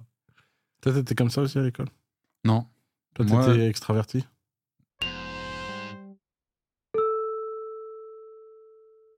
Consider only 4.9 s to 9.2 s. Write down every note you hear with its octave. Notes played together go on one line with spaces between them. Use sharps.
F1 G#2 F3 B3 C5 F7
G3
A4 E6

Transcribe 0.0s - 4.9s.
Toi, t'étais comme ça aussi à l'école? Non, Toi, Moi- t'étais extraverti?